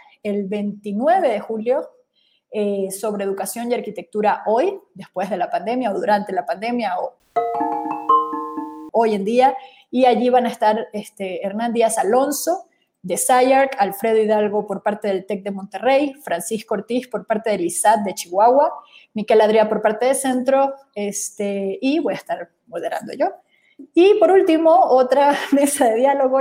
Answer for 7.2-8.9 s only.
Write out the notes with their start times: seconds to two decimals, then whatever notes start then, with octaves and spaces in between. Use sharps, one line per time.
7.36 A#4 F5
7.54 G#5
7.60 D#4
7.72 G#5
7.85 D#4
7.91 A#5
8.09 A#4 C6
8.33 D#4
8.57 D#4